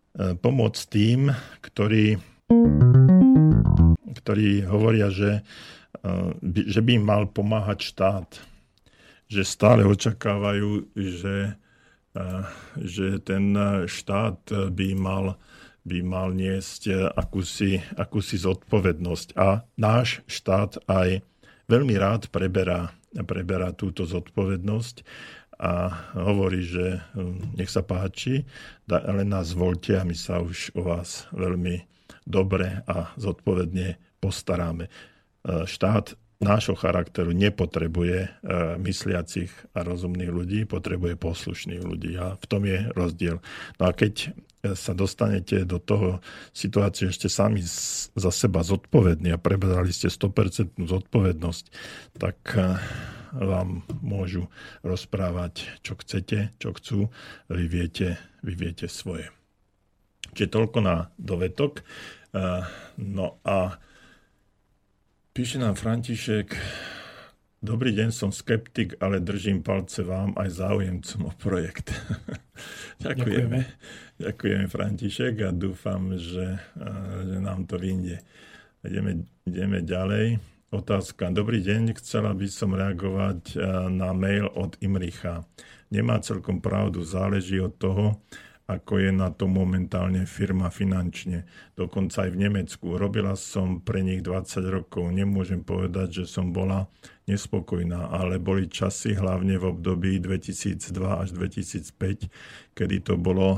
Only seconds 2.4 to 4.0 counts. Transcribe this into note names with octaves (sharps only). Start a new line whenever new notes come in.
A#3
D2
B2
C3
F#3
C4
D#3
A1
E1
E2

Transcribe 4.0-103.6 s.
ktorí hovoria, že, e, že by im mal pomáhať štát, že stále očakávajú, že že ten štát by mal, by mal niesť akúsi, akúsi zodpovednosť. A náš štát aj veľmi rád preberá, preberá túto zodpovednosť a hovorí, že nech sa páči, ale nás voľte a my sa už o vás veľmi dobre a zodpovedne postaráme. Štát nášho charakteru nepotrebuje e, mysliacich a rozumných ľudí, potrebuje poslušných ľudí. A v tom je rozdiel. No a keď sa dostanete do toho situácie, že ste sami za seba zodpovední a prebrali ste 100% zodpovednosť, tak e, vám môžu rozprávať, čo chcete, čo chcú, vy viete, vy viete svoje. Čiže toľko na dovetok. No a píše nám František, Dobrý deň, som skeptik, ale držím palce vám aj záujemcom o projekt. Ďakujeme. Ďakujeme, František, a dúfam, že, že nám to vyjde. Ideme, ideme ďalej. Otázka. Dobrý deň, chcela by som reagovať na mail od Imricha. Nemá celkom pravdu, záleží od toho, ako je na to momentálne firma finančne. Dokonca aj v Nemecku. Robila som pre nich 20 rokov. Nemôžem povedať, že som bola nespokojná, ale boli časy hlavne v období 2002 až 2005, kedy to bolo